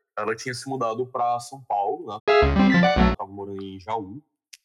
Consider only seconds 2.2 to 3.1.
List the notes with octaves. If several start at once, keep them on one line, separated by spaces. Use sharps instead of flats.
G#4 E5 F5
C#2
G3 C4
F3 A6 B6
D5 F#5
B1 F#3 A3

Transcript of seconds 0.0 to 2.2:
ela tinha se mudado para São Paulo, né?